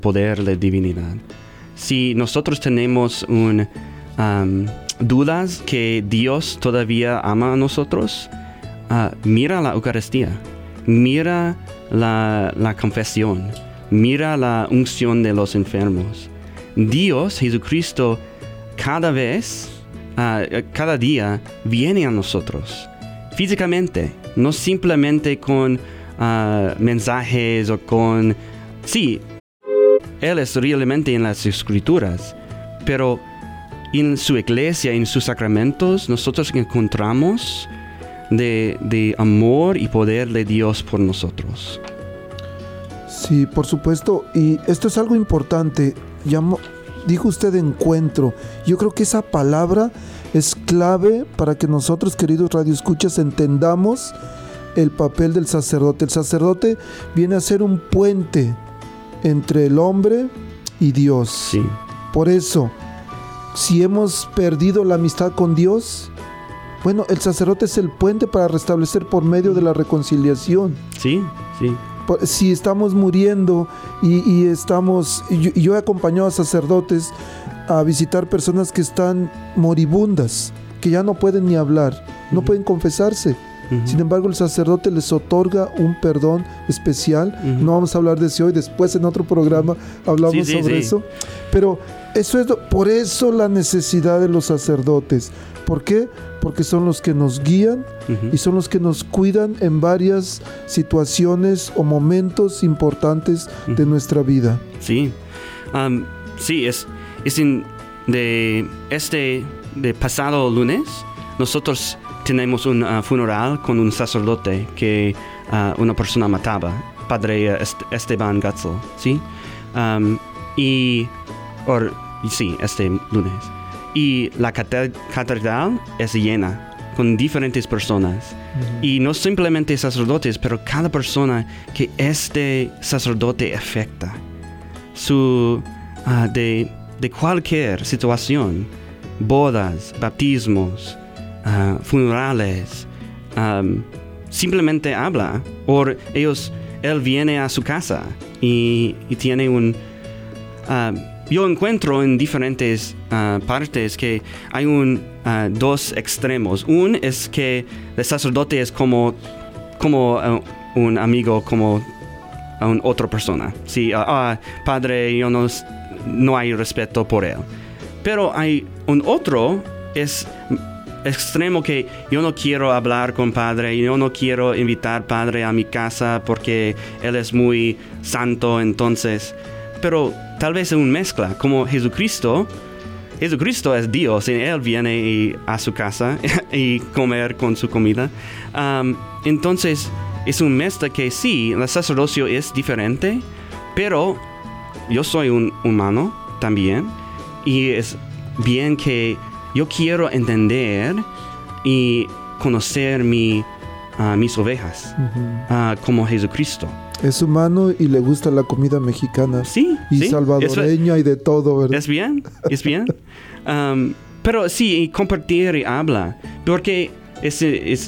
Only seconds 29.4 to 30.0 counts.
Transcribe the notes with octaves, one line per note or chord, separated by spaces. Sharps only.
F#3 C#4 G#4 C5